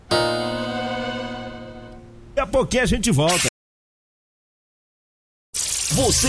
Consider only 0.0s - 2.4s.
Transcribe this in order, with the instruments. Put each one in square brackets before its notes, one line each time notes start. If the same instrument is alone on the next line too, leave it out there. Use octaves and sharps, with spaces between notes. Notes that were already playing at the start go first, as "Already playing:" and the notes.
[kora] A#2 [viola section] B3 C5 F#5 [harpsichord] D#4